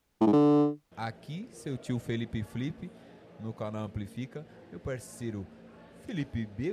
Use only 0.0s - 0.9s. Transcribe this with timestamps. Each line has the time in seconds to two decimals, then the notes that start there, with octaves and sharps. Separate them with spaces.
0.21 A2
0.27 G#2
0.33 D3